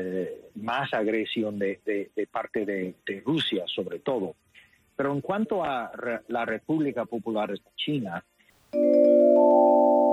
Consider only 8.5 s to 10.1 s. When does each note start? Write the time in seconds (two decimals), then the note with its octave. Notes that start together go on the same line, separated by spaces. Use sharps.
8.73 B3 D4 F4 D5
8.83 C5
8.93 D5
9.04 B3 D4 F4 D5
9.20 E5
9.35 B3 D4 F4 A5
9.51 G5
9.67 B3 D4 F4